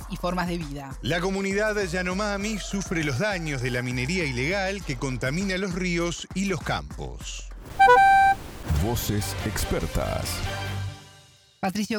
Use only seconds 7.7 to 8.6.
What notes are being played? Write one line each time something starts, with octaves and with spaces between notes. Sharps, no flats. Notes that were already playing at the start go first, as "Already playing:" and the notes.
G5
B4
G5